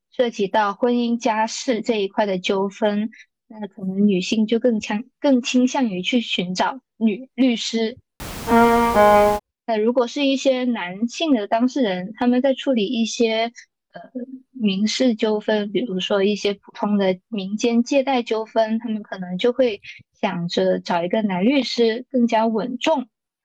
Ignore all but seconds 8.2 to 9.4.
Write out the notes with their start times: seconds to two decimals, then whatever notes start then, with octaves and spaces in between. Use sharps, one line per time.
8.49 A#3
8.95 G#3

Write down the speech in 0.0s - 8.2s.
涉及到婚姻家事这一块的纠纷，那可能女性就更强更倾向于去寻找女律师。